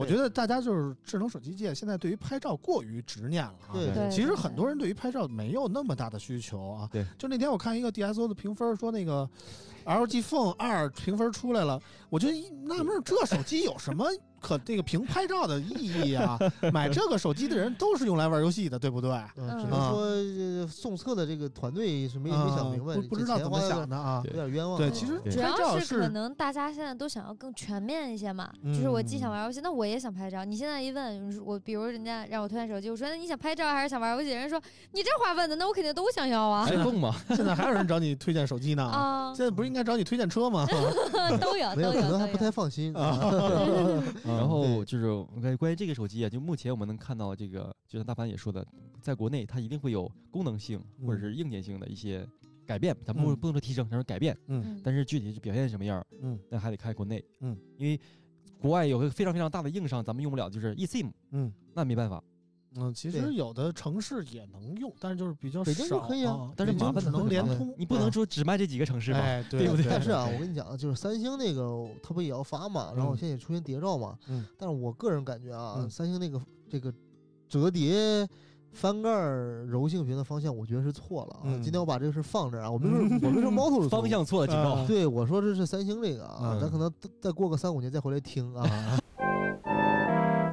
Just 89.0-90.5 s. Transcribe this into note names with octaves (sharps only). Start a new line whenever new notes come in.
G1 C5 G5
G#1 C#2 G3 D#4 A5
E3 G3 A#3 C#4 E4